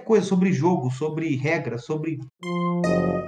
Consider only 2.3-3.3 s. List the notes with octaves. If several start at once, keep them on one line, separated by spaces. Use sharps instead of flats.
F3 C6
F#1 D#5